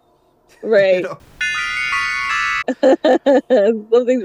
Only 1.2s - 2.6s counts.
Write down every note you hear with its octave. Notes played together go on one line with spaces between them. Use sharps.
F#6 A6 C7 D#7 F7
D#6 F6 F#6 A6 B6 D7
C#7
C#6 D#6 B6 D7 D#7 F7
C#6 D6 E6 G#6 A6 E7